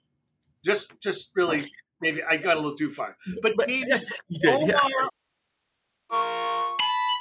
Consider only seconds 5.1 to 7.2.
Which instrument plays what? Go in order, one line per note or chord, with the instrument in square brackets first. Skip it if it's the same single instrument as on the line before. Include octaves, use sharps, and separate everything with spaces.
[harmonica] F4 A#4 C#6
[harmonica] A5 [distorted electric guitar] B5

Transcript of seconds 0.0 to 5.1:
Just, just really, maybe I got a little too far. But, but yes, Omar, yeah.